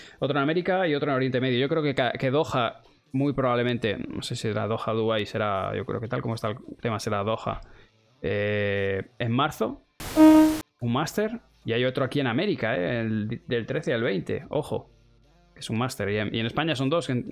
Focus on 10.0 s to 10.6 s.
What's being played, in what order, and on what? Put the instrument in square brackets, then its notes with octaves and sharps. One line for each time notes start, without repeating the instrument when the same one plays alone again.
[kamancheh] D#4